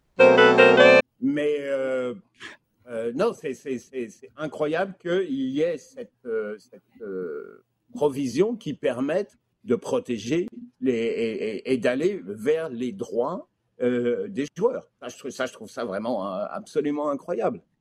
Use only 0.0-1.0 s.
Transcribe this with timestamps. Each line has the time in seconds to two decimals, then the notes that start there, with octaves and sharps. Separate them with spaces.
0.18 B2 F#3 A3 C4 A#4 C5
0.38 A4 B4
0.58 A#4 C5
0.78 C5 D5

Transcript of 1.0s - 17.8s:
Mais non, c'est incroyable qu'il y ait cette, cette provision qui permette de protéger les, et, et d'aller vers les droits euh, des joueurs. Ça je, trouve, ça, je trouve ça vraiment euh, absolument incroyable.